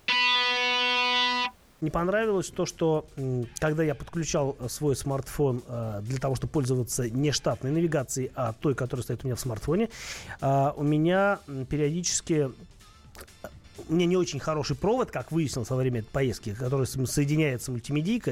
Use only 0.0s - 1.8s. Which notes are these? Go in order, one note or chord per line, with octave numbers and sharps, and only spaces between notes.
B3 B4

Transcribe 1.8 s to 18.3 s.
Не понравилось то, что когда я подключал свой смартфон а, для того, чтобы пользоваться не штатной навигацией, а той, которая стоит у меня в смартфоне, а, у меня периодически у меня не очень хороший провод, как выяснилось во время этой поездки, который соединяется мультимедийка